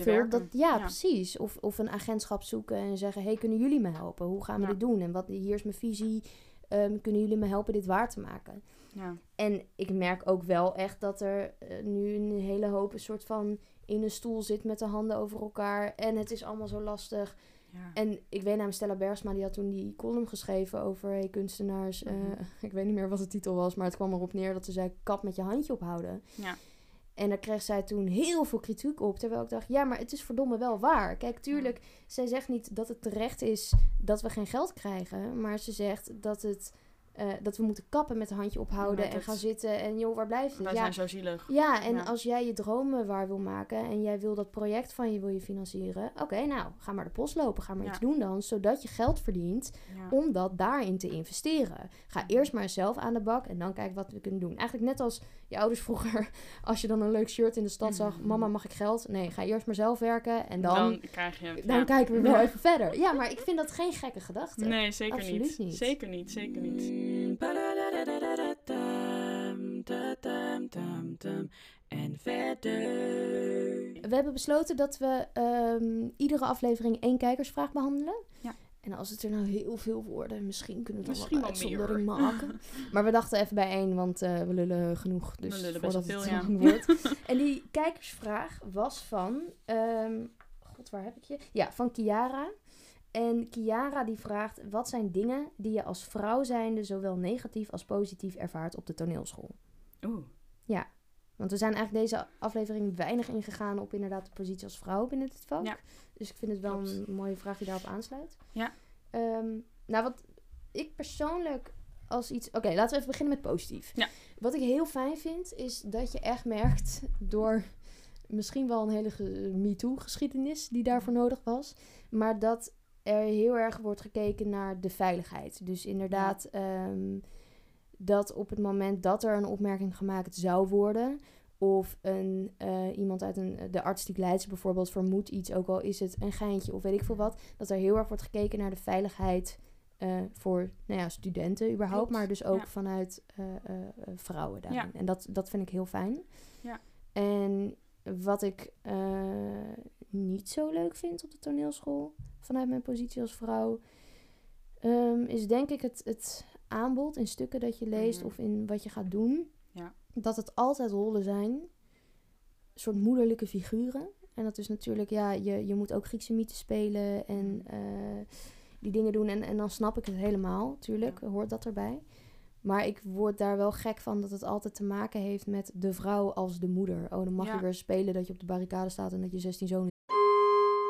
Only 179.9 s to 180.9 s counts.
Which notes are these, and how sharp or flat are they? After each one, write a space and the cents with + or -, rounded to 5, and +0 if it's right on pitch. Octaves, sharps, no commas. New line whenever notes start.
G#4 -25 C6 +0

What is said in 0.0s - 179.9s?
veel. Dat, ja, precies. Of, of een agentschap zoeken en zeggen, hey, kunnen jullie me helpen? Hoe gaan we dit doen? En wat, hier is mijn visie. Ehm, kunnen jullie me helpen dit waar te maken? Ja. En ik merk ook wel echt dat er eh, nu een hele hoop een soort van in een stoel zit met de handen over elkaar. En het is allemaal zo lastig. Ja. En ik weet namelijk, Stella Bergsma, die had toen die column geschreven over hey, kunstenaars. eh, Mhm. ik weet niet meer wat de titel was, maar het kwam erop neer dat ze zei, kap met je handje ophouden. Ja. En daar kreeg zij toen heel veel kritiek op. Terwijl ik dacht, ja, maar het is verdomme wel waar. Kijk, tuurlijk, zij zegt niet dat het terecht is dat we geen geld krijgen. Maar ze zegt dat, het, eh, dat we moeten kappen met een handje ophouden en het- gaan zitten. En joh, waar blijft het? Wij Ja, zijn zo zielig. ja, en Ja. als jij je dromen waar wil maken en jij wil dat project van je wil je financieren. Oké, nou, ga maar de post lopen. Ga maar Ja. iets doen dan, zodat je geld verdient om dat daarin te investeren. Ga eerst maar zelf aan de bak en dan kijk wat we kunnen doen. Eigenlijk net als je ouders vroeger, als je dan een leuk shirt in de stad zag. Mhm. Mama, mag ik geld? Nee, ga eerst maar zelf werken en dan, dan, krijg je het. ja. kijken we wel even verder. Ja, maar ik vind dat geen gekke gedachte. Nee, zeker Absoluut niet. niet. Zeker niet, zeker niet. En verder. We hebben besloten dat we ehm, iedere aflevering één kijkersvraag behandelen. Ja. En als het er nou heel veel worden, misschien kunnen we dan Misschien wel uitzondering maken. maar we dachten even bij één, want eh, we lullen genoeg. Dus lullen voordat het veel, te ja. lang wordt. en die kijkersvraag was van... ehm, God, waar heb ik je? Ja, van Kiara. En Kiara die vraagt... Wat zijn dingen die je als vrouw zijnde... zowel negatief als positief ervaart op de toneelschool? Oeh. Want we zijn eigenlijk deze aflevering weinig ingegaan op inderdaad de positie als vrouw binnen dit vak. Ja. Dus ik vind het wel Klopt. een mooie vraag die daarop aansluit. Ja. Ehm, nou, wat ik persoonlijk als iets... Oké, laten we even beginnen met positief. Ja. Wat ik heel fijn vind, is dat je echt merkt door misschien wel een hele ge- MeToo-geschiedenis die daarvoor nodig was. Maar dat er heel erg wordt gekeken naar de veiligheid. Dus inderdaad, ehm, dat op het moment dat er een opmerking gemaakt zou worden. Of een, eh, iemand uit een, de artistiek leidster bijvoorbeeld vermoedt iets, ook al is het een geintje of weet ik veel wat. Dat er heel erg wordt gekeken naar de veiligheid eh, voor nou ja, studenten überhaupt. Klopt, Maar dus ook ja. vanuit eh, vrouwen daarin. Ja. En dat, dat vind ik heel fijn. Ja. En wat ik niet zo leuk vind op de toneelschool, vanuit mijn positie als vrouw, ehm, is denk ik het, het aanbod in stukken dat je leest Mhm. of in wat je gaat doen. Ja. Dat het altijd rollen zijn, soort moederlijke figuren. En dat is natuurlijk, ja, je, je moet ook Griekse mythen spelen en eh, die dingen doen. En, en dan snap ik het helemaal, tuurlijk, Ja. hoort dat erbij. Maar ik word daar wel gek van dat het altijd te maken heeft met de vrouw als de moeder. Oh, dan mag Ja. je weer spelen dat je op de barricade staat en dat je 16 zonen